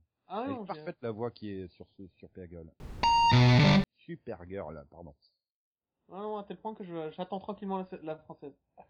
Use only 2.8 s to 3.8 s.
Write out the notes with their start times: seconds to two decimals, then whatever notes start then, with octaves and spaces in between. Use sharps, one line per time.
3.04 A#5
3.32 B2
3.59 D3 G3